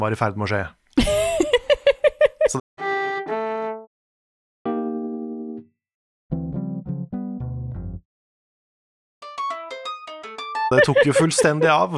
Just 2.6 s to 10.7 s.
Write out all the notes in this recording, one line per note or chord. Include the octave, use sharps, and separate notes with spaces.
G4
A3
A#3 D#4 G4
D2 E3 C4
C#3 F3 G3 C4
C#3 F3 F#3
G3 B3
D2 B2
G1 F2
D5
C#6
E4
C5
D#6
D#4
A3
D6
A5